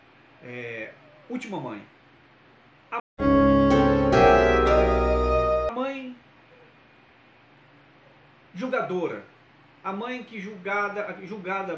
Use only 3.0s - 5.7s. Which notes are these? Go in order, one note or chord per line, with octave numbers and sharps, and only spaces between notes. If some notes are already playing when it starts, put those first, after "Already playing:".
C#2 G#2 C#4
C4 A4
B1 F#3 G4 G#4 A#4 E5
A#4 D#5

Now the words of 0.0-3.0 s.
é, última mãe. A